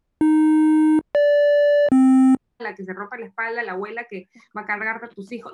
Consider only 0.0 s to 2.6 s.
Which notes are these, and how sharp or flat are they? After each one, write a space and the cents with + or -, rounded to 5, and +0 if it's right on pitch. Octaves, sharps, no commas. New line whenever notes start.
D#4 -5
D5 -15
C4 +0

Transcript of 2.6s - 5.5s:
la que se rompe la espalda, la abuela que va a cargarte a tus hijos,